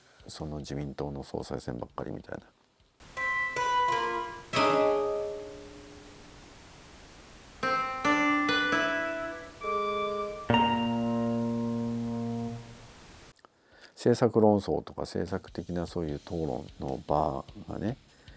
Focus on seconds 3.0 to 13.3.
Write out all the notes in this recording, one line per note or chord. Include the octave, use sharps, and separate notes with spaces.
C4 B6
B4 B5
A#3 F4
D4 D#4 G#4 C#5 D#5 E5
C4
D4
B4
E4
G#3 A4 D6
A#2 A#5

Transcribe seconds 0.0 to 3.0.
その自民党の総裁選ばっかりみたいな